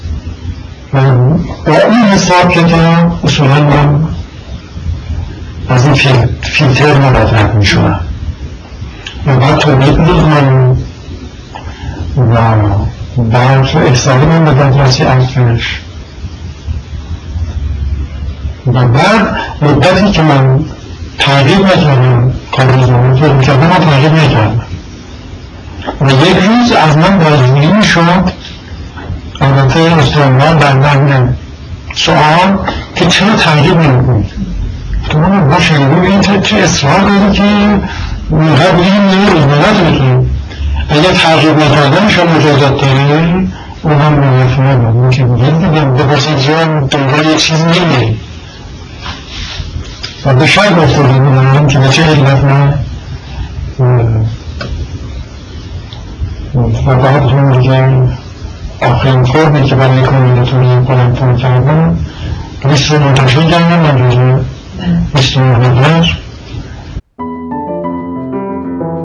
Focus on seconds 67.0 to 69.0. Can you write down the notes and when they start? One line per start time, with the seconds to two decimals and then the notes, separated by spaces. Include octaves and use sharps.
67.18 E2 B5
67.35 E2
67.51 D3 A5
67.67 F3 D5
67.83 F2 B5
68.00 F2
68.16 C3
68.32 G3
68.49 F2
68.64 F2
68.80 E3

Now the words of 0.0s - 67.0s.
با این حساب کتاب اصولا من از این فیلتر نباید رد می شدم و بعد تولید می‌کنم. و بعد احسالی من به دادرسی ارتش و بعد مدتی که من تغییر نکردم کار روزانه فکر کردم من تغییر نکردم. و یک روز از من بازجویی شد البته استرالمان در مورد سوال که چرا تغییر نمی‌کنید تو من با شنیدون این چه اصرار داری که می‌خواد بگیم نه روزنامت بکنیم اگر تغییر نکردن شما مجازات داری اون هم موافقه بود. که بگید دیگه بپرسید جان دنبال یه چیز نمیری و به شای گفتاده بودم که به چه علت من و بعد هم دیگه آخرین فرمی که برای کامیلتون کنم تون کردم لیست منتشر کردم من جزو لیست مهمتر